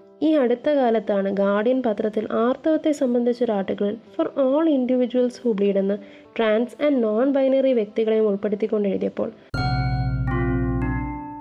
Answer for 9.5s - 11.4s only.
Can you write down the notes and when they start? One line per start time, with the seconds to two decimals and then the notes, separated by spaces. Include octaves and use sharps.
9.54 A#1 C3 F#5 F6
10.27 C4 F4
10.82 D4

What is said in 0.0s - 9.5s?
ഈ അടുത്ത കാലത്താണ് ഗാർഡിയൻ പത്രത്തിൽ ആർത്തവത്തെ സംബന്ധിച്ചൊരു article for all individuals who bleed trans and non binary വ്യക്തികളെയും ഉൾപ്പെടുത്തിക്കൊണ്ട് എഴുതിയപ്പോൾ